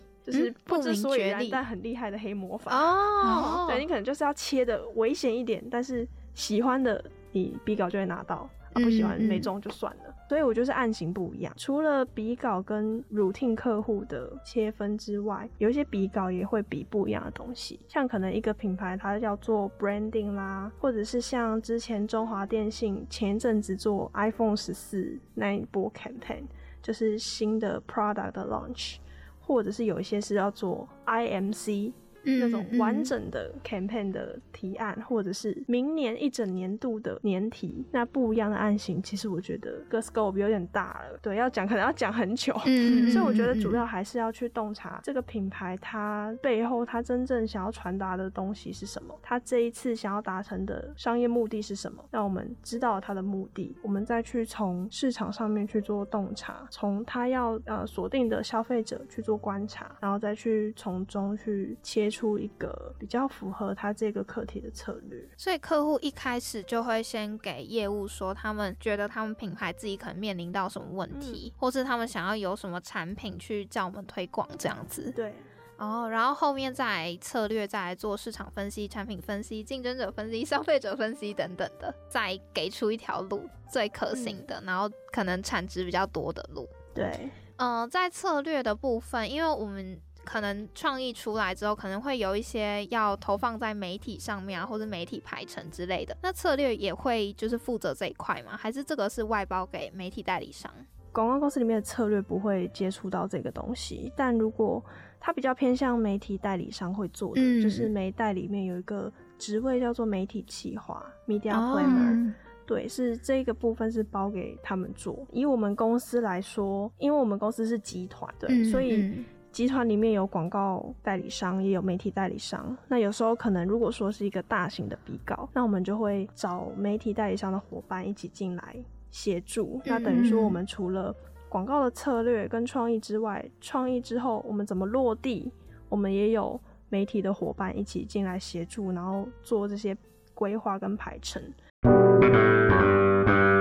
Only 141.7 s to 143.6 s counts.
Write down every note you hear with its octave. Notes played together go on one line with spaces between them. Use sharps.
B2 G3 B3 D4 A4
B2
A2
F#2
G2
G2